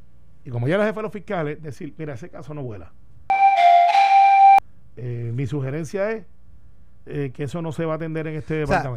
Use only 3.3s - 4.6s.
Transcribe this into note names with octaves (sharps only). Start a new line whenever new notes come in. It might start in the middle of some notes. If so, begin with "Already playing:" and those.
Already playing: G5
F5
G#5
G5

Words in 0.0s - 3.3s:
Y como ya la jefa de los fiscales, decir, mira, ese caso no vuela.